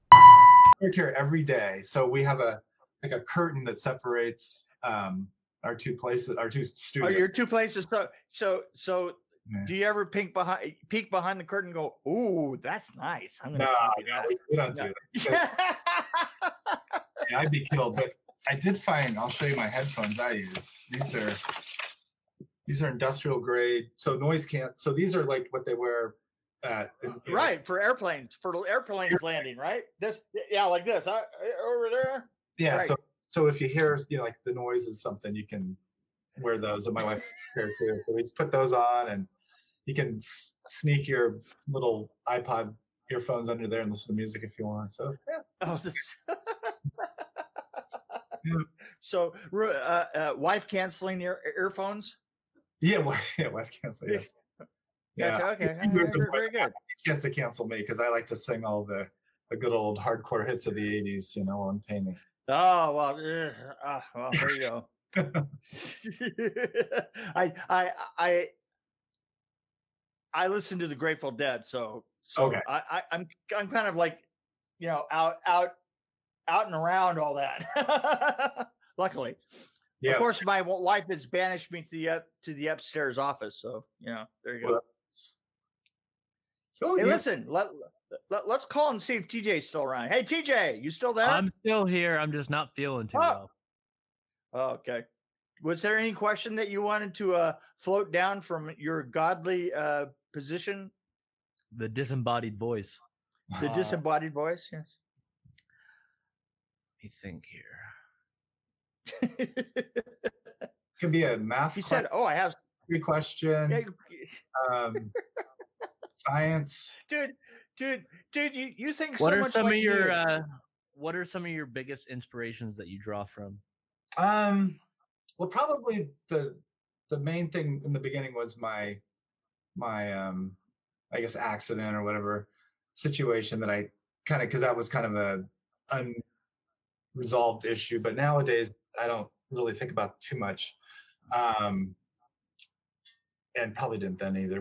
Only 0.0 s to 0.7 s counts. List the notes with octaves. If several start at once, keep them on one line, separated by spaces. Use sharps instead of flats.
B5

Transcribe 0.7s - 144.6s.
live here every day so we have a like a curtain that separates um our two places our two are studios your two places so so so Yeah. do you ever peek behind peek behind the curtain and go, "Ooh, that's nice. I'm going No, to no, we, don't do that. that." Yeah, I'd be killed. But I did find. I'll show you my headphones I use. These are these are industrial grade, so noise can't. So these are like what they wear. Uh, in- right, for airplanes, for airplanes landing, right? This yeah, like this. Uh, over there. Yeah. right. So so if you hear you know like the noise is something, you can wear those. And my wife here too. So we just put those on, and you can sneak your little iPod earphones under there and listen to music if you want. So Oh, this. Yeah. so, uh, uh, wife canceling ear- earphones. Yeah, wife, yeah, wife cancel. Yes. Gotcha, Yeah. Okay. You Uh, very, good. Just to cancel me because I like to sing all the, the good old hardcore hits of the 80s, you know, while I'm painting. Oh well, uh, well there you go. I I I I listen to the Grateful Dead, so so Okay. I, I I'm I'm kind of like you know out out out and around all that. Luckily, Yeah. of course, my wife has banished me to the up to the upstairs office, so you know there you go. Well, Oh, Hey, you- listen, let, let let's call and see if TJ's still around. Hey, TJ, you still there? I'm still here. I'm just not feeling too Oh. well. Oh, okay. Was there any question that you wanted to uh, float down from your godly uh, position, The disembodied voice. the Uh, disembodied voice? Yes. Let me think here. could be a math he said, "Oh, I have." three question, Yeah, um, science. dude, dude, dude, you you think What so are much some like of your me. uh what are some of your biggest inspirations that you draw from? Um, well, probably the the main thing in the beginning was my my um, I guess accident or whatever situation that I kind of because that was kind of a unresolved issue. But nowadays, I don't really think about too much, um, and probably didn't then either.